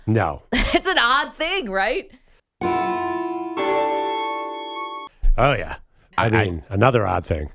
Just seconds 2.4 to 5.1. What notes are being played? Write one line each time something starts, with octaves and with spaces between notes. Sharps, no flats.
E4 F4 F#5
D4 G4 A4 C#6